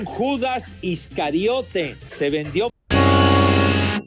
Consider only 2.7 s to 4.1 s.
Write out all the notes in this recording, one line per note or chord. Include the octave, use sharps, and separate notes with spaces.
C2 F#2 G#3 C#4 F#4